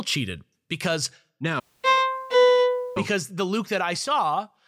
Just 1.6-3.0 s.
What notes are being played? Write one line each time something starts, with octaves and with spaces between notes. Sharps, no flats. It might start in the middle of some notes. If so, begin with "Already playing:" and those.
C5
B4